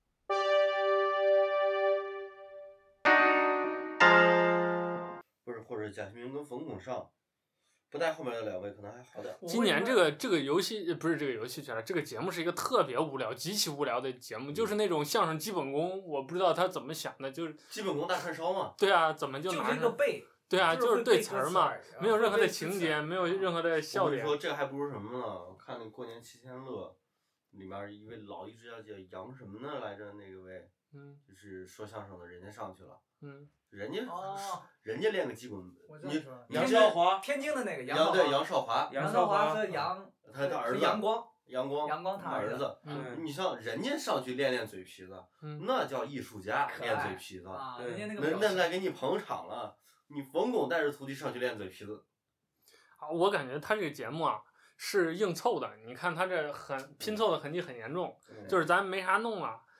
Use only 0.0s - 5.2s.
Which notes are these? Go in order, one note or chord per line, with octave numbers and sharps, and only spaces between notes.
G4 D5
D4 D#4 F#4
F3 G#3 F5 A5 A#5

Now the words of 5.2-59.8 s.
不是或者贾旭明跟冯巩上，不带后面的两位可能还好点。今年这个这个游戏不是这个游戏去了，这个节目是一个特别无聊、极其无聊的节目，就是那种相声基本功，我不知道他怎么想的，就是基本功大串烧嘛。对啊，怎么就就是一拿上？个背，对啊，就就是是对词儿嘛没有任何的情节，没有任何的笑点。跟你说，这还不如什么呢？我看那过年七天乐，里面一位老艺术家叫杨什么呢来着？那个位嗯就是说相声的，人家上去了，嗯，人家、哦人家练个基本，你杨少华，天津的那个杨杨对少华杨少华，杨杨少华少华和杨他他儿子和杨光，阳光阳光他儿儿子，嗯你像人家上去练练嘴皮子，嗯那叫艺术家练嘴皮子，人家那个那那那给你捧场了。你冯巩带着徒弟上去练嘴皮子，啊，我感觉他这个节目啊是硬凑的，你看他这很拼凑的痕迹很严重，嗯就是咱没啥弄啊。